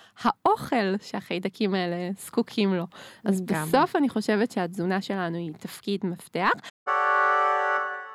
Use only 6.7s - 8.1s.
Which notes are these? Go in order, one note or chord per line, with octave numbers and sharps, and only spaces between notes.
G4 A4 C#5 D5 F#5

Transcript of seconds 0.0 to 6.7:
האוכל שהחיידקים האלה זקוקים לו. אז גם. בסוף אני חושבת שהתזונה שלנו היא תפקיד מפתח,